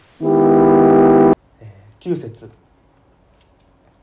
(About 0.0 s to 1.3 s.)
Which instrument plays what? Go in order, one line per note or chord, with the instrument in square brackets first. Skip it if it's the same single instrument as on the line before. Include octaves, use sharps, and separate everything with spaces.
[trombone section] D#3 G#3 B3 E4 G4